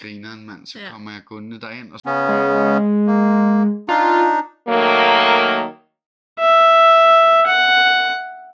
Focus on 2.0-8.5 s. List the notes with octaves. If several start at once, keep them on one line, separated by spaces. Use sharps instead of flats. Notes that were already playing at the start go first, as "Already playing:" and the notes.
C#3 B3 C#4
G#3
A#3
D4 D#4 F4
D#3 F#3 A3 A#3
E5
F#5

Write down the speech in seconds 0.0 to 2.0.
grineren, mand. Så Ja. kommer jeg gående derind, og